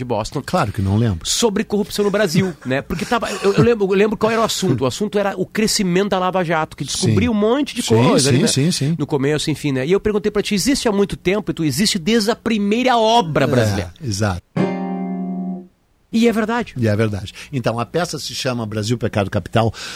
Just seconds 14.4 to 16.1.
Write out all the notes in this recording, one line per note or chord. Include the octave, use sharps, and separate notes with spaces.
F#3 G3 C4 D#4 F4 G4